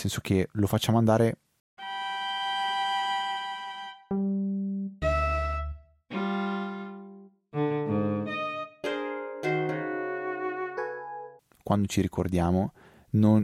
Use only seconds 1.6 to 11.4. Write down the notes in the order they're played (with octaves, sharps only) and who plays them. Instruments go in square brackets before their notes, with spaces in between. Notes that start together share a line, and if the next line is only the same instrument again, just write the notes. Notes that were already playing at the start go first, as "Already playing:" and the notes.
[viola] G5 B5
[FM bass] G3
[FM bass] D2 [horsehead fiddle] E5
[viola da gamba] G3 F4
D3
G#2
D#5
[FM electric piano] D4 [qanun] G#4 A#4 C5
[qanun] D#3 F#4 C5
[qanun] C#3 [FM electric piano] D#4 [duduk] F#4
[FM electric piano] A4 B4 G#5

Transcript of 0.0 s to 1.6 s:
senso che lo facciamo andare